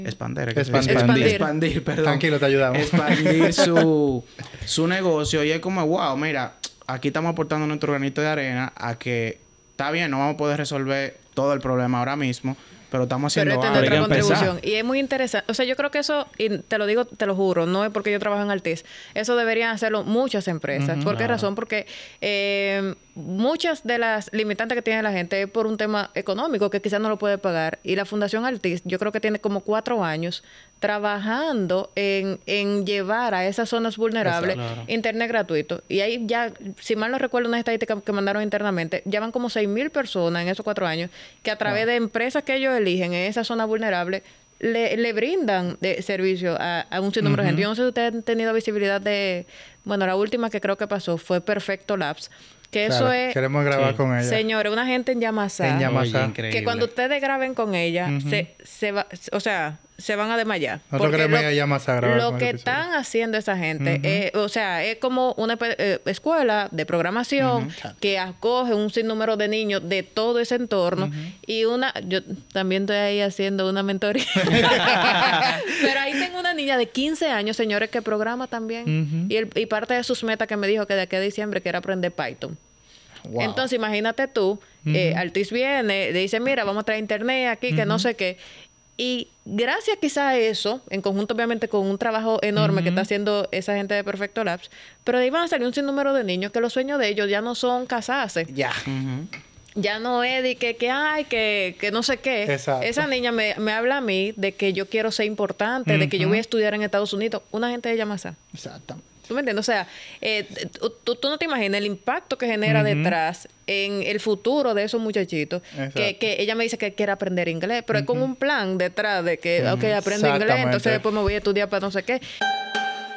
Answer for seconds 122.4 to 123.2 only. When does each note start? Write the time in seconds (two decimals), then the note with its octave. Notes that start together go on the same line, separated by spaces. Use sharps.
122.41 G5
122.75 G5